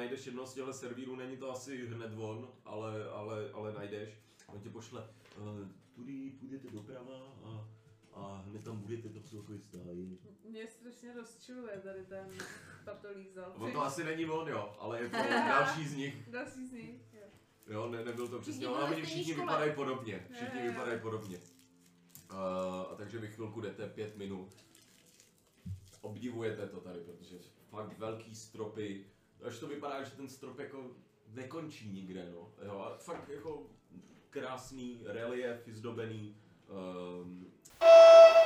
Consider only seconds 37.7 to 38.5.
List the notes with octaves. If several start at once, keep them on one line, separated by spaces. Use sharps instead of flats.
E5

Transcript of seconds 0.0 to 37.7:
najdeš jedno z těchto servírů, není to asi hned von, ale, ale, ale najdeš. On tě pošle, tudy půjdete doprava a, a hned tam budete, to jsou takový stáji. Mě strašně rozčiluje tady ten patolízal. On to asi není on, jo, ale je to další z nich. Další z nich, jo. Jo, ne, nebyl to přesně, Všichni ale oni všichni škole. vypadají podobně. Všichni vypadají podobně. Uh, a takže vy chvilku jdete pět minut. Obdivujete to tady, protože fakt velký stropy. Až to vypadá, že ten strop jako nekončí nikde, no. Jo, a fakt jako krásný relief, vyzdobený, um,